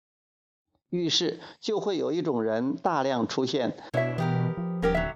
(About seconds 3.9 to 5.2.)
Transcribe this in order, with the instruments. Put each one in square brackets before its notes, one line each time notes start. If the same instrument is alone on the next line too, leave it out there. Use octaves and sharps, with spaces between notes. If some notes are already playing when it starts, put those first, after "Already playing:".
[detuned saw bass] B2 [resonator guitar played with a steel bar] D4 E4 [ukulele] C#5 E5
[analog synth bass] E3 [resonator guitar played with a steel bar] B3 G4 A#4
[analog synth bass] F3
[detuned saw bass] D#1 [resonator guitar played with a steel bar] B3 C#4 G4 [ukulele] D#4 A#4
[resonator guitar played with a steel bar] D3 F#3 [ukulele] E5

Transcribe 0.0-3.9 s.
于是就会有一种人大量出现，